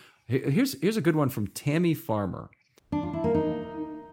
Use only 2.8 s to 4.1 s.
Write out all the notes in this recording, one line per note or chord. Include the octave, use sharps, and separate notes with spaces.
D4
F4
E4
A#3
D#4